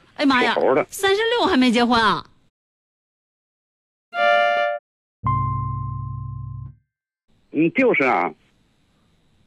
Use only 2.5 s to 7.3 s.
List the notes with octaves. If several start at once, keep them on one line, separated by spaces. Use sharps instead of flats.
D5 F5
C2 G#2 C3 C6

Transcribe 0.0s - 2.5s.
哎妈呀！三十六还没结婚啊？